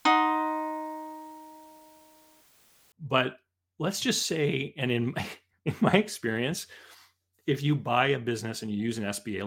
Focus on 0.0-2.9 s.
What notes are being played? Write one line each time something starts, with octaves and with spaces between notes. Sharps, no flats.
D#4 F#5 C6